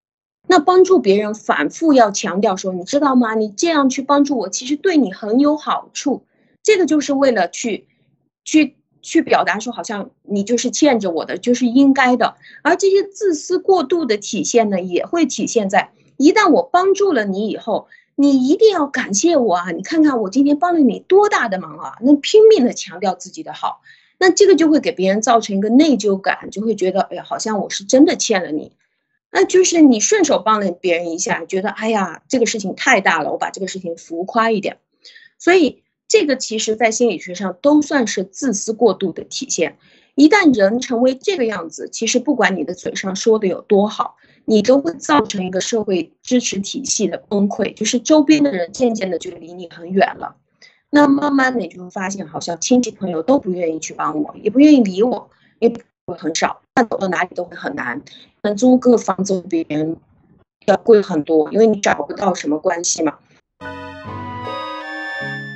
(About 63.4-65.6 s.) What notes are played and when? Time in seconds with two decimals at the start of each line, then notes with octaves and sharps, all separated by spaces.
63.61 F#1 B4 D#5 A5 F#6
64.04 G1 A2 B3 B5 C6
64.44 D#4 C5 C#5 F#5 D#6
64.84 G5 A6
65.20 C#3 G#3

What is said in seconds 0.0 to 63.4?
那帮助别人，反复要强调说，你知道吗？你这样去帮助我，其实对你很有好处。这个就是为了去，去去表达说，好像你就是欠着我的，就是应该的。而这些自私过度的体现呢，也会体现在。一旦我帮助了你以后，你一定要感谢我啊！你看看我今天帮了你多大的忙啊！那拼命的强调自己的好，那这个就会给别人造成一个内疚感，就会觉得哎呀，好像我是真的欠了你。那就是你顺手帮了别人一下，觉得哎呀，这个事情太大了，我把这个事情浮夸一点。所以这个其实在心理学上都算是自私过度的体现。一旦人成为这个样子，其实不管你的嘴上说的有多好。你都会造成一个社会支持体系的崩溃，就是周边的人渐渐的就离你很远了。那慢慢的你就会发现，好像亲戚朋友都不愿意去帮我，也不愿意理我，也会很少，那走到哪里都会很难。那租个房子比别人要贵很多，因为你找不到什么关系嘛。